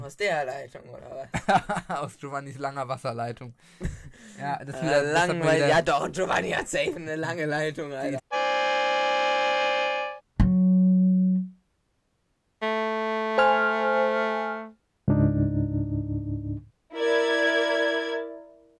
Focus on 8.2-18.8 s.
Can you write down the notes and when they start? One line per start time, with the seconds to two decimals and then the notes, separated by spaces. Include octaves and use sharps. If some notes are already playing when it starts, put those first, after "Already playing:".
8.33 C5 D5 G#5
10.40 F#3
12.62 A3
13.38 C5 G#5 F6
15.08 C#2 G#2 D4 D#4
16.94 E4 A#4 D5 G#6